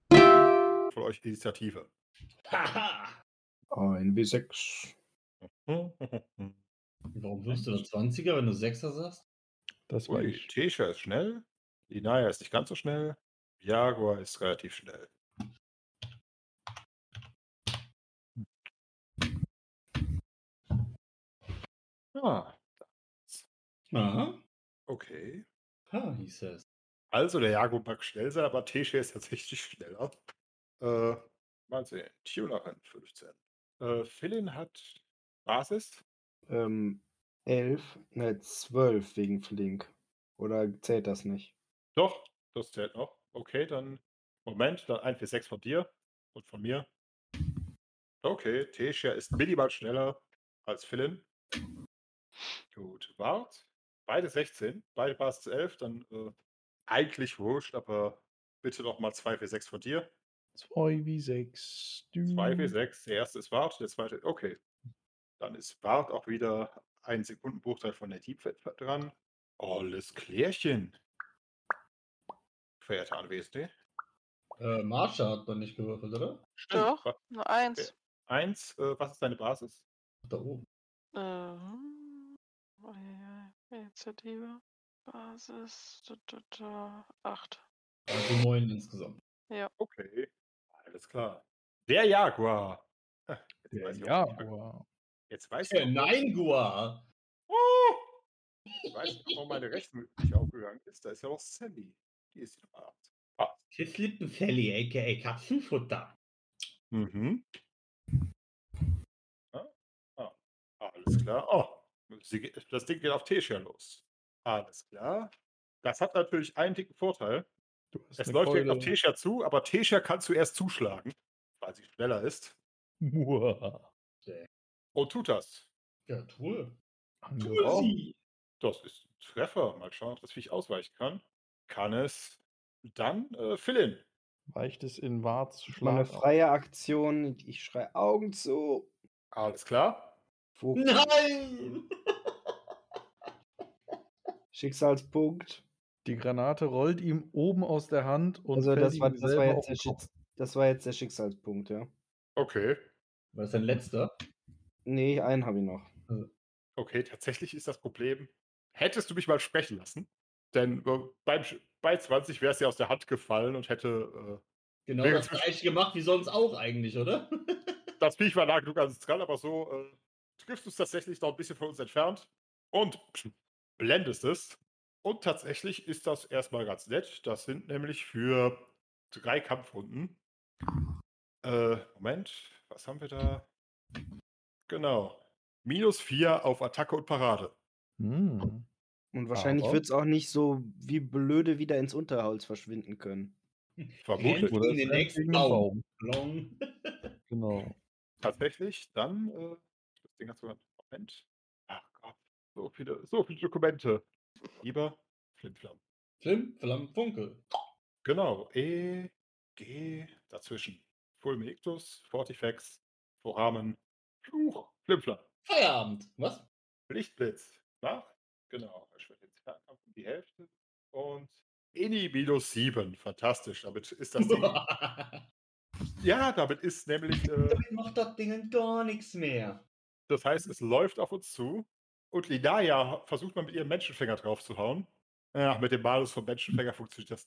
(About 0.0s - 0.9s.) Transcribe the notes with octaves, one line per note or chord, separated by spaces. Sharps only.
F4 G4 E5